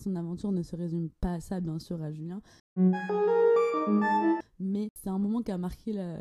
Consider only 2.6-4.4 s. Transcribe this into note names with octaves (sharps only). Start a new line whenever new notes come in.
F#3
G#5
G#4
A#4
D6
D#4
G#3
A5
E4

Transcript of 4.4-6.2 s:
mais c'est un moment qui a marqué